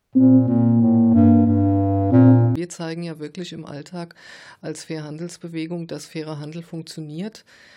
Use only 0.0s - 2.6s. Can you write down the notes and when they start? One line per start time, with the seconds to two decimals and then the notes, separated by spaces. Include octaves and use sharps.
0.15 A#2 C4
0.47 A#2 A#3
0.81 A2
1.14 G2
1.46 G2
2.12 A#2 C4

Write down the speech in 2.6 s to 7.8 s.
wir zeigen ja wirklich im Alltag als Fairhandelsbewegung, dass fairer Handel funktioniert.